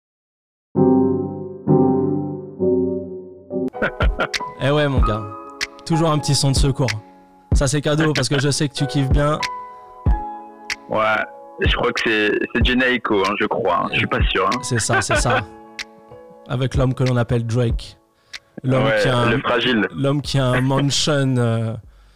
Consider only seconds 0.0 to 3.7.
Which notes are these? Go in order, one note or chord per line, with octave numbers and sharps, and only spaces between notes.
G2 D3 F#3 C4 G4
G2 D3 F#3 C4 G4
F#2 F#3 C4 G4 D5
F#3 C4 G4 D5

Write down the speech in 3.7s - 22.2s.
eh ouais, mon gars. Toujours un petit son de secours. Ça, c'est cadeau parce que je sais que tu kiffes bien. Ouais, je crois que c'est Jenaico, hein, je crois. hein. Je suis pas sûr. Hein. C'est ça, c'est ça. Avec l'homme que l'on appelle Drake. L'homme Ouais, qui a un, le fragile. l'homme qui a un mansion euh,